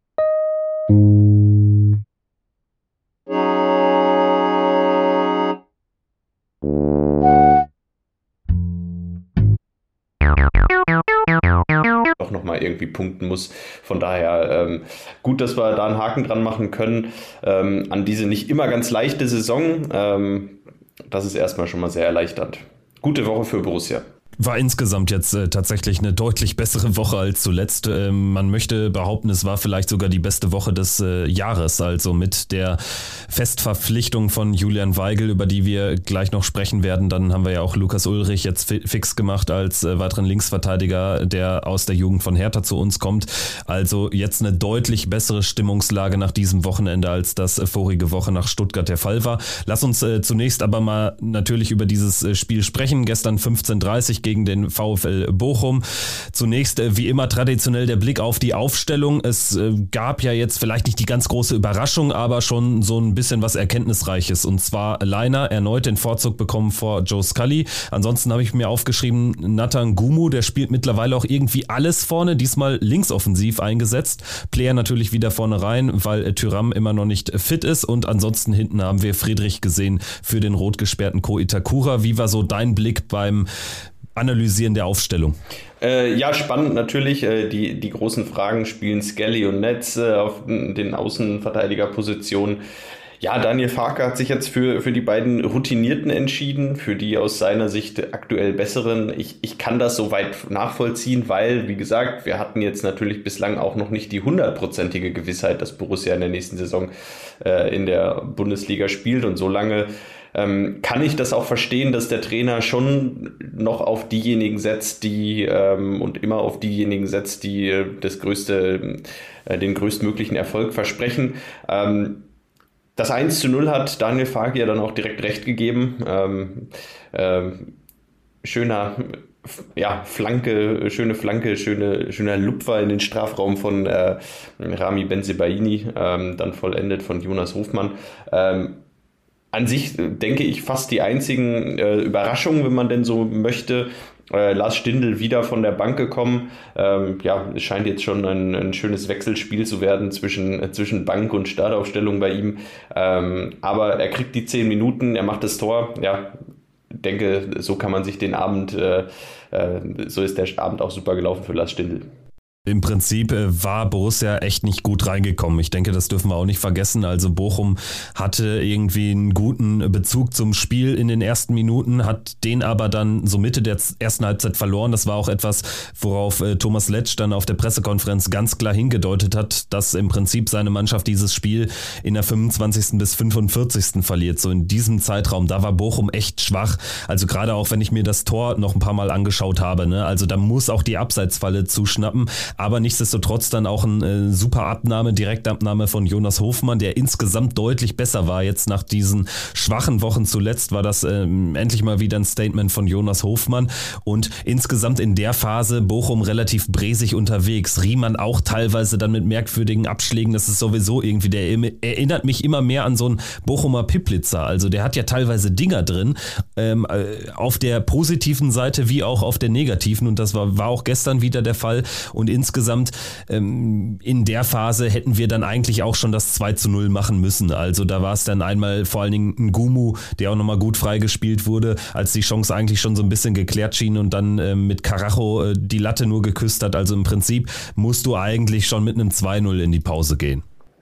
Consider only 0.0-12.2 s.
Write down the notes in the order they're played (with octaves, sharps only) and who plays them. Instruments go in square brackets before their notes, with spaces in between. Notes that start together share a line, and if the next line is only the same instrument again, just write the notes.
[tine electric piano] D#5
G#2
[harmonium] F#3 C#4 D#4 G#4 C#5
[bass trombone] D2
[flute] F#5
[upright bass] F2
G#1
[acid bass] D2
C#2
F#1
F#4
E3
A4
E3
F2
D#3
A#3
E4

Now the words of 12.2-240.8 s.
doch nochmal irgendwie punkten muss. Von daher ähm, gut, dass wir da einen Haken dran machen können ähm, an diese nicht immer ganz leichte Saison. Ähm, das ist erstmal schon mal sehr erleichternd. Gute Woche für Borussia. War insgesamt jetzt äh, tatsächlich eine deutlich bessere Woche als zuletzt. Ähm, man möchte behaupten, es war vielleicht sogar die beste Woche des äh, Jahres, also mit der Festverpflichtung von Julian Weigel, über die wir gleich noch sprechen werden. Dann haben wir ja auch Lukas Ulrich jetzt fi fix gemacht als äh, weiteren Linksverteidiger, der aus der Jugend von Hertha zu uns kommt. Also jetzt eine deutlich bessere Stimmungslage nach diesem Wochenende, als das äh, vorige Woche nach Stuttgart der Fall war. Lass uns äh, zunächst aber mal natürlich über dieses äh, Spiel sprechen. Gestern 15.30 gegen den VfL Bochum. Zunächst, äh, wie immer, traditionell der Blick auf die Aufstellung. Es äh, gab ja jetzt vielleicht nicht die ganz große Überraschung, aber schon so ein bisschen was Erkenntnisreiches. Und zwar Leiner erneut den Vorzug bekommen vor Joe Scully. Ansonsten habe ich mir aufgeschrieben, Nathan Gumu, der spielt mittlerweile auch irgendwie alles vorne, diesmal linksoffensiv eingesetzt. Player natürlich wieder vorne rein, weil Tyram immer noch nicht fit ist. Und ansonsten hinten haben wir Friedrich gesehen für den rot gesperrten Ko Itakura. Wie war so dein Blick beim Analysieren der Aufstellung? Äh, ja, spannend natürlich. Äh, die, die großen Fragen spielen Skelly und Netz äh, auf den Außenverteidigerpositionen. Ja, Daniel Farker hat sich jetzt für, für die beiden Routinierten entschieden, für die aus seiner Sicht aktuell besseren. Ich, ich kann das soweit nachvollziehen, weil, wie gesagt, wir hatten jetzt natürlich bislang auch noch nicht die hundertprozentige Gewissheit, dass Borussia in der nächsten Saison äh, in der Bundesliga spielt und so lange ähm, kann ich das auch verstehen, dass der Trainer schon noch auf diejenigen setzt, die ähm, und immer auf diejenigen setzt, die äh, das größte, äh, den größtmöglichen Erfolg versprechen. Ähm, das 1 zu 0 hat Daniel Fark ja dann auch direkt recht gegeben. Ähm, ähm, schöner ja, Flanke, schöne Flanke, schöne, schöner Lupfer in den Strafraum von äh, Rami Benzebaini, ähm, dann vollendet von Jonas Hofmann. Ähm, an sich äh, denke ich fast die einzigen äh, Überraschungen, wenn man denn so möchte. Äh, Lars Stindl wieder von der Bank gekommen. Ähm, ja, es scheint jetzt schon ein, ein, schönes Wechselspiel zu werden zwischen, äh, zwischen Bank und Startaufstellung bei ihm. Ähm, aber er kriegt die zehn Minuten, er macht das Tor. Ja, denke, so kann man sich den Abend, äh, äh so ist der Abend auch super gelaufen für Lars Stindl. Im Prinzip äh, war Borussia echt nicht gut reingekommen. Ich denke, das dürfen wir auch nicht vergessen. Also Bochum hatte irgendwie einen guten Bezug zum Spiel in den ersten Minuten, hat den aber dann so Mitte der ersten Halbzeit verloren. Das war auch etwas, worauf äh, Thomas Letsch dann auf der Pressekonferenz ganz klar hingedeutet hat, dass im Prinzip seine Mannschaft dieses Spiel in der 25. bis 45. verliert. So in diesem Zeitraum, da war Bochum echt schwach. Also gerade auch, wenn ich mir das Tor noch ein paar Mal angeschaut habe. Ne? Also da muss auch die Abseitsfalle zuschnappen aber nichtsdestotrotz dann auch eine äh, super Abnahme, Direktabnahme von Jonas Hofmann, der insgesamt deutlich besser war. Jetzt nach diesen schwachen Wochen zuletzt war das ähm, endlich mal wieder ein Statement von Jonas Hofmann und insgesamt in der Phase Bochum relativ bresig unterwegs. Riemann auch teilweise dann mit merkwürdigen Abschlägen, das ist sowieso irgendwie, der erinnert mich immer mehr an so einen Bochumer Piplitzer. Also der hat ja teilweise Dinger drin, ähm, äh, auf der positiven Seite wie auch auf der negativen und das war, war auch gestern wieder der Fall und in insgesamt ähm, in der Phase hätten wir dann eigentlich auch schon das 2 zu 0 machen müssen. Also da war es dann einmal vor allen Dingen ein Gumu, der auch nochmal gut freigespielt wurde, als die Chance eigentlich schon so ein bisschen geklärt schien und dann äh, mit Carajo äh, die Latte nur geküsst hat. Also im Prinzip musst du eigentlich schon mit einem 2-0 in die Pause gehen.